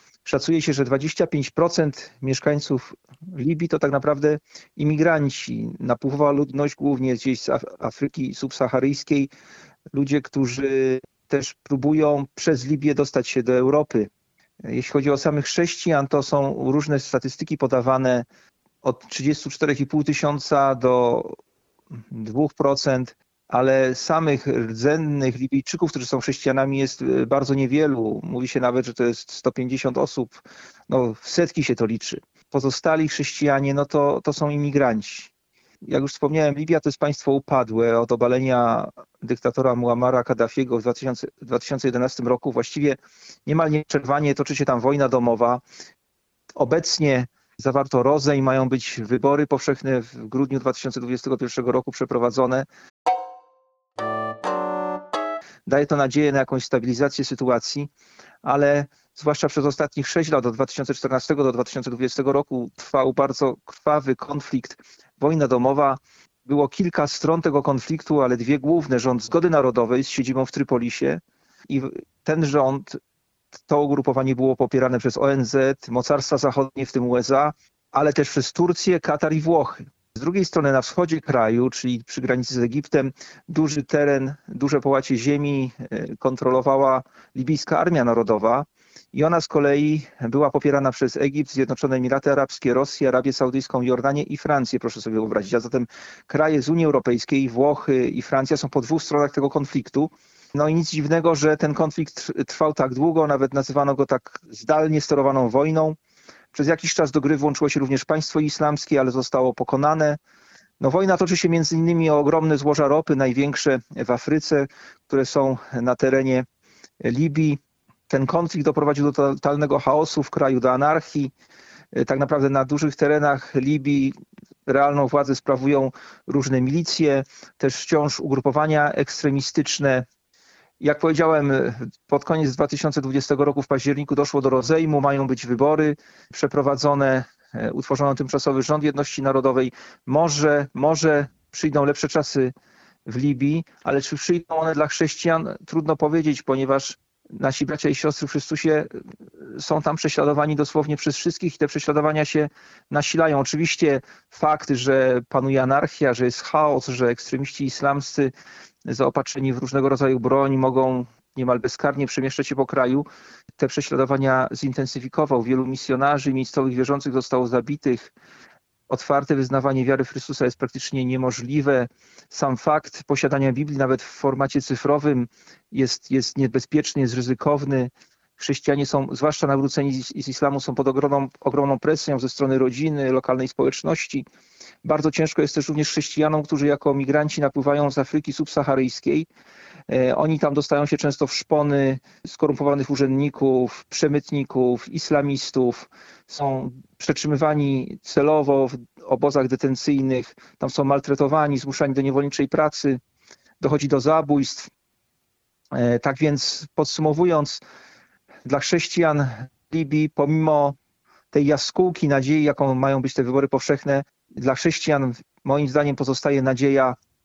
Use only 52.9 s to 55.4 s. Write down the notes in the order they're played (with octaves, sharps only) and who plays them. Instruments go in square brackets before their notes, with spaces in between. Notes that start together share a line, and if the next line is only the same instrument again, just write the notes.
[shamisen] C5 F#5 A#5
[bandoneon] A2 D5 [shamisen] F#3
[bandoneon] F#3 D4 [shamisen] G#3 A#3 C4
[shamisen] D#4 G#4 C#5 [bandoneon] E5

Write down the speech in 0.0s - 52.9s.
szacuje się, że 25% mieszkańców Libii to tak naprawdę imigranci. Napływowa ludność głównie gdzieś z Afryki subsaharyjskiej. Ludzie, którzy też próbują przez Libię dostać się do Europy. Jeśli chodzi o samych chrześcijan, to są różne statystyki podawane od 34,5 tysiąca do 2%, ale samych rdzennych Libijczyków, którzy są chrześcijanami, jest e, bardzo niewielu. Mówi się nawet, że to jest 150 osób. No, w setki się to liczy. Pozostali chrześcijanie, no to, to są imigranci. Jak już wspomniałem, Libia to jest państwo upadłe. Od obalenia dyktatora Muammara Kaddafiego w 2000, 2011 roku właściwie niemal nieprzerwanie toczy się tam wojna domowa. Obecnie zawarto rozę i mają być wybory powszechne w grudniu 2021 roku przeprowadzone.